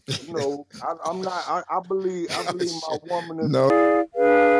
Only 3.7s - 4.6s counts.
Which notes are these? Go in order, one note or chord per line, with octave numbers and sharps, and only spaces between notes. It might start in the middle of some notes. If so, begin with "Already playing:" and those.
Already playing: E4 G#4 D5 F5
D4 G#4 B4 F5